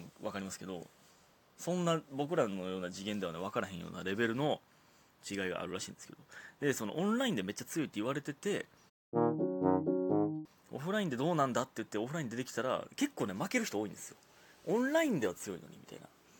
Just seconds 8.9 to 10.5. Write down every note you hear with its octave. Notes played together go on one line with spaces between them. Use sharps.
A#2 D#3
F#3 C#4 F#4
F#2 D#3
F#3 C#4 F#4
G#2 D#3